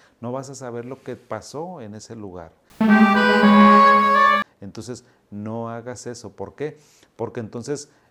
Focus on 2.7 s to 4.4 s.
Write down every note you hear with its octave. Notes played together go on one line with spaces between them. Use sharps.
A3
G#3 G4
G#3 B4
G#3
G#3 C#5
C#5
D5